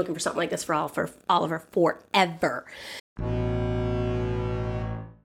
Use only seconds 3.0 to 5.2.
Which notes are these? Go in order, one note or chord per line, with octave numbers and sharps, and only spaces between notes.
A1 B2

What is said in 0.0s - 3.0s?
looking for something like this for all for oliver forever.